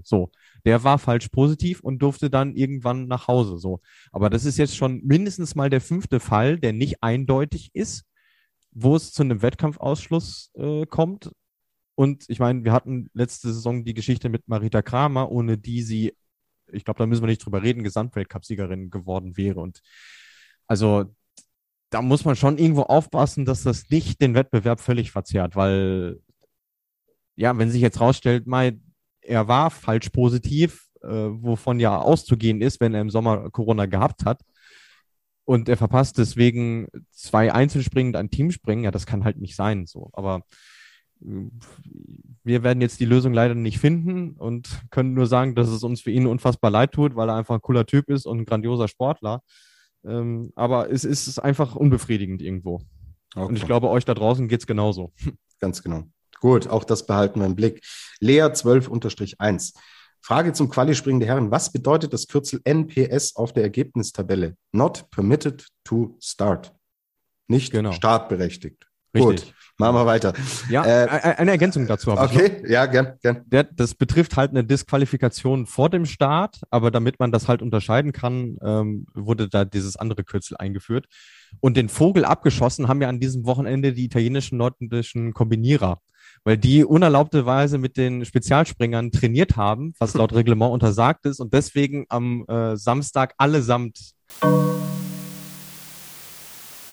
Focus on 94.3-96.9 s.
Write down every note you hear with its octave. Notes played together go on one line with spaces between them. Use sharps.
D3 F#3 D4 B4 D#5 C#6